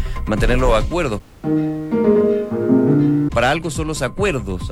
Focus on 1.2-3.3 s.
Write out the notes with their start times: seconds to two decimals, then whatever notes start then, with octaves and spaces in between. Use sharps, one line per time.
1.44 D#3
1.91 A#3
2.04 G#3
2.15 G#3
2.51 A#2
2.69 C3
2.87 D3